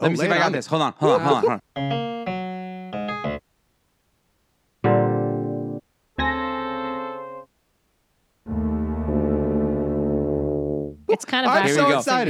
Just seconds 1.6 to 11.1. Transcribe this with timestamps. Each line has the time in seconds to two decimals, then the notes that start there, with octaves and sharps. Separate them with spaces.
1.76 C#3
1.91 A#3
2.27 F#3
2.93 G#2
3.09 G#4
3.24 D2
4.84 A#2 D3 G3 C4
6.18 D2 C#3 C4 A4 C5 G#5 A#6
8.49 D#2 A3
9.08 D2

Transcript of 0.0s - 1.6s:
Let Oh, me see if I got on this. me. Hold on, hold on, hold on, hold on.